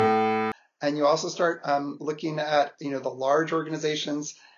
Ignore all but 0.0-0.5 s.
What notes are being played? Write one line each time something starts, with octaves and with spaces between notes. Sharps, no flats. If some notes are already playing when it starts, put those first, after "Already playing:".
Already playing: A2